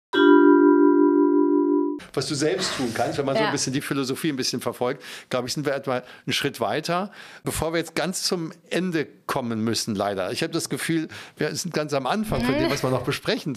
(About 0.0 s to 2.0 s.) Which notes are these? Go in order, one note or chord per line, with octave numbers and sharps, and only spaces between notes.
D4 F4 G4 B5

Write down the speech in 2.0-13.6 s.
was du selbst tun kannst, wenn man ja. so ein bisschen die Philosophie ein bisschen verfolgt. Glaube ich, sind wir etwa einen Schritt weiter. Bevor wir jetzt ganz zum Ende kommen müssen, leider. Ich habe das Gefühl, wir sind ganz am Anfang von dem, was man noch besprechen